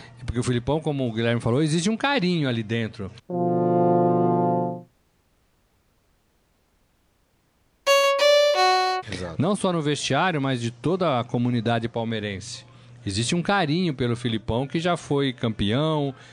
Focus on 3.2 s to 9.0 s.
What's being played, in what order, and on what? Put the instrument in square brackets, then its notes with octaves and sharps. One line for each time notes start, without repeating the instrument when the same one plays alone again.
[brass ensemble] B2 D3 F3
[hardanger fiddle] C#5
D5
F#4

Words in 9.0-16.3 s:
Exato. Não só no vestiário, mas de toda a comunidade palmeirense. Existe um carinho pelo Filipão que já foi campeão,